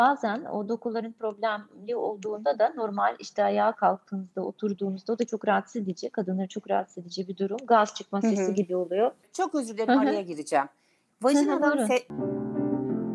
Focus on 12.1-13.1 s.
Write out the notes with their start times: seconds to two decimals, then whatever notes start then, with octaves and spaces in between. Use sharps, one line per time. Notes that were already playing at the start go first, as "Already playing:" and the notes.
Already playing: D2
12.18 C3 G3 D4
12.37 D2
12.55 C3 G3 D4
12.72 C3
12.89 F3 A3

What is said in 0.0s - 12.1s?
bazen o dokuların problemli olduğunda da normal işte ayağa kalktığınızda oturduğunuzda o da çok rahatsız edici kadınları çok rahatsız edici bir durum gaz çıkma sesi Hı-hı. gibi oluyor. Çok özür dilerim Hı-hı. araya gireceğim. Vajinadan se-